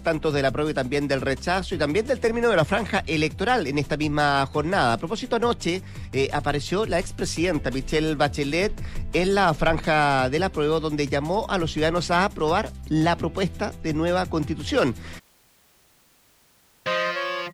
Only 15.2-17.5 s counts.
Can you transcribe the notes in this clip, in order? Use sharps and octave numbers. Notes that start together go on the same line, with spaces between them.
F3 C5 D#5
C#5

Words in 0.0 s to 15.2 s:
tanto de la prueba y también del rechazo y también del término de la franja electoral en esta misma jornada. A propósito, anoche eh, apareció la expresidenta Michelle Bachelet en la franja de la prueba donde llamó a los ciudadanos a aprobar la propuesta de nueva constitución.